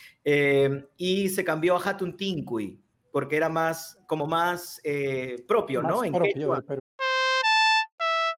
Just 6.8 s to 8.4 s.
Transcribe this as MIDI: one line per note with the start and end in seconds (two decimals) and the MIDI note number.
7.00 7.39 72
7.43 7.80 81
8.01 8.30 76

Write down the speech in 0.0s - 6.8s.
eh, y se cambió a Hatun Tinkui, porque era más, como más eh, propio, ¿no? En propio